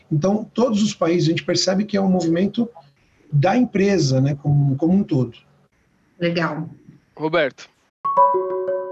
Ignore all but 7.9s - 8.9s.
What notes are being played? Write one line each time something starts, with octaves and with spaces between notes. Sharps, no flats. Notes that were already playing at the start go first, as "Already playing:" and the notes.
C#6
C#5 B5
F#4
F#4
C#5